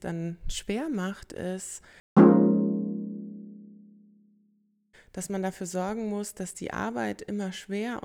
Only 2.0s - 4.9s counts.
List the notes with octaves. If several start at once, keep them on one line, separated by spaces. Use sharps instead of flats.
F3 G#3 A#3 C#4 D#4 F4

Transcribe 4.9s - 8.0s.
dass man dafür sorgen muss, dass die Arbeit immer schwer